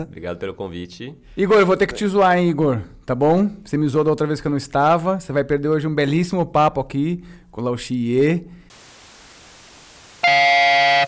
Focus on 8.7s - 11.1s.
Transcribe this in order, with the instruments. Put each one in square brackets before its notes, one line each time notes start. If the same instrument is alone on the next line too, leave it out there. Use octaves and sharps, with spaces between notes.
[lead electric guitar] C#5 F5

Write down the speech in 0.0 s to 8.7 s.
Obrigado pelo convite. Igor, eu vou ter que te zoar, hein, Igor? Tá bom? Você me zoou da outra vez que eu não estava. Você vai perder hoje um belíssimo papo aqui com o Lao Shi Ye.